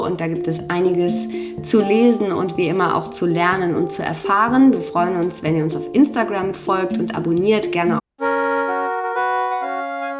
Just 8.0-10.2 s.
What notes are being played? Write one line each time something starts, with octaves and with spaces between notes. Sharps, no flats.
C#4 A#4
F#4
A#4
F#4 B4
F#5
C#4 F5
G#5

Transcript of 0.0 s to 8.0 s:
und da gibt es einiges zu lesen und wie immer auch zu lernen und zu erfahren. Wir freuen uns, wenn ihr uns auf Instagram folgt und abonniert, gerne